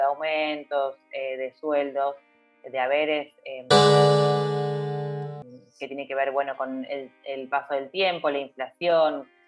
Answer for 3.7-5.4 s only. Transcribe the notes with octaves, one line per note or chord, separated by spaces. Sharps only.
D3 G#3 B4 D5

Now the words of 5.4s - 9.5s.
que tiene que ver bueno, con el, paso del tiempo, la inflación,